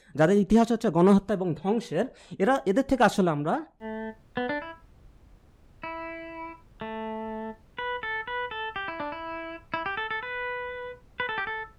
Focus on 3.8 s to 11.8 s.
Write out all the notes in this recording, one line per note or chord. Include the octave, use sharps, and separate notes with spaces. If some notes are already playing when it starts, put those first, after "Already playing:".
Already playing: A3
B3
D4
E4
E4
A3
B4
A4
B4
A4
G4
E4
D4
E4
E4
G4
A4
A4
B4
B4
A4
G4
A4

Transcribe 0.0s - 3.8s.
যাদের ইতিহাস হচ্ছে গণহত্যা এবং ধ্বংসের, এরা এদের থেকে আসলে আমরা